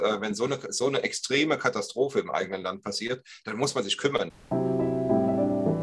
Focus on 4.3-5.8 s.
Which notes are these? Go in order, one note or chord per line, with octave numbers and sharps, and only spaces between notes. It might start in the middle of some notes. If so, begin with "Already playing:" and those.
C3 F#3 C4 E4
E4 E5
A2 G3 C4 E4
E5
D4 D5
E3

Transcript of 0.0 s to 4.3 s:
Äh, wenn so eine, so eine extreme Katastrophe im eigenen Land passiert, dann muss man sich kümmern.